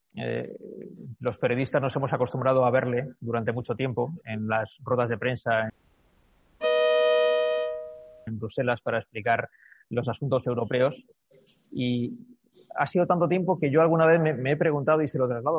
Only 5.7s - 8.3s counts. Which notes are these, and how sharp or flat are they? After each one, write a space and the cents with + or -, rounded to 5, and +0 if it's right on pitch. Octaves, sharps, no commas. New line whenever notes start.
B4 -25 D#5 +0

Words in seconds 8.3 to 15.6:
en Bruselas para explicar los asuntos europeos y ha sido tanto tiempo que yo alguna vez me, he preguntado y se lo traslado